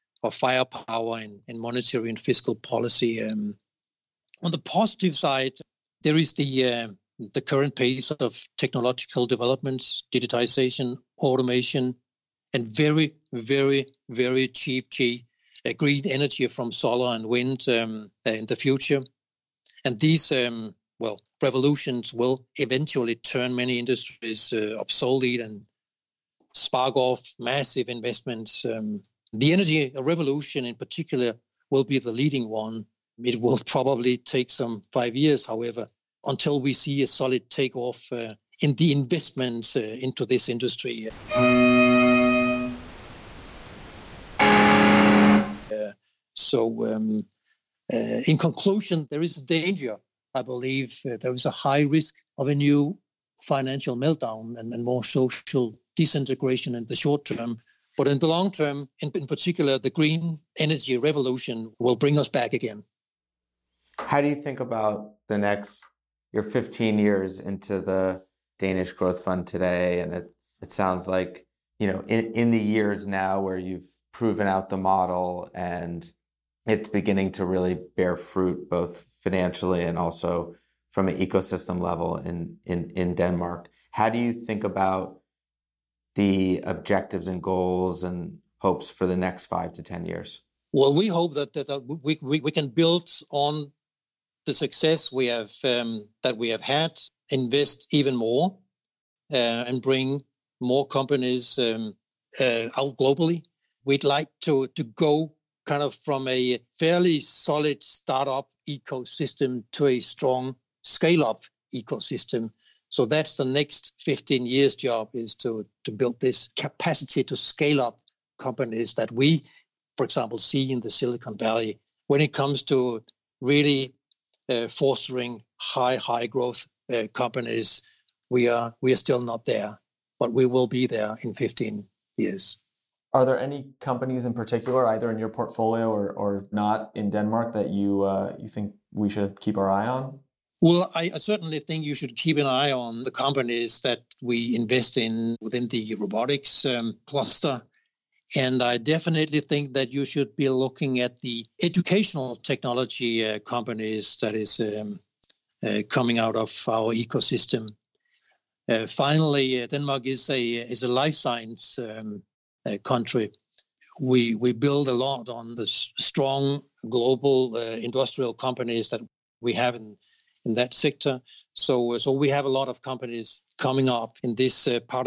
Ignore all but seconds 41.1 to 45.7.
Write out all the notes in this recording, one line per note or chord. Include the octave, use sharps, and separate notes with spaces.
B2 D#5
G#3 D4 G#4 C5 C#5 G#5